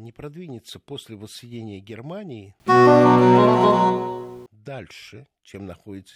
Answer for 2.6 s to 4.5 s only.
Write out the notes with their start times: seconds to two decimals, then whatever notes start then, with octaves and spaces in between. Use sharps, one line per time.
2.68 B2 F#4
2.86 D4
3.03 F#3
3.19 F#3
3.36 G#3
3.45 A3
3.54 F#3
3.62 G#3
3.71 F#3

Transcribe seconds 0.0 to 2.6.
не продвинется после воссоединения Германии